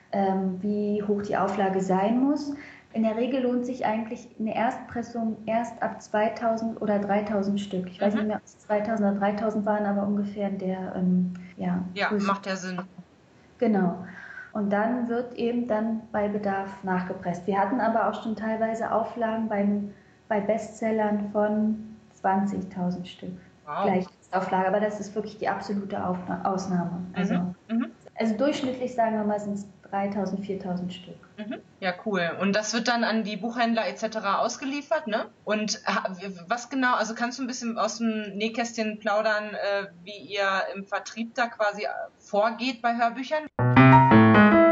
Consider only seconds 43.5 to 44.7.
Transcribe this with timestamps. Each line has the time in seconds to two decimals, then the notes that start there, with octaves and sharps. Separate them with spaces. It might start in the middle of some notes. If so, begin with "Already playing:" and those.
43.59 B2
43.76 C3
43.92 A#5
44.11 A2
44.34 G#3
44.52 E4